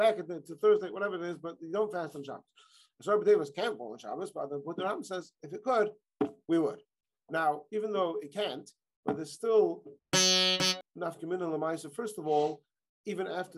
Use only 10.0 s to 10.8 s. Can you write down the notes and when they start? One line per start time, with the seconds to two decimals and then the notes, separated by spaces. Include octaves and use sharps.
10.13 F#3
10.60 F#3